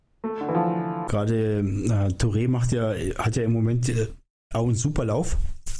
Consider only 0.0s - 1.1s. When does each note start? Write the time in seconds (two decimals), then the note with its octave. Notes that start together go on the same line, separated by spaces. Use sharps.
0.24 A3
0.41 D3
0.49 E3
0.55 F3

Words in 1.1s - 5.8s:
Gerade äh, Touré macht ja, hat ja im Moment äh, auch einen super Lauf.